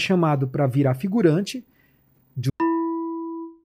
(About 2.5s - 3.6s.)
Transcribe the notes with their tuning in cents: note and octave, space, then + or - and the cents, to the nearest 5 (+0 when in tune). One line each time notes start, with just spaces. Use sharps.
E4 +5 B5 +0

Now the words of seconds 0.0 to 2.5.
chamado para virar figurante de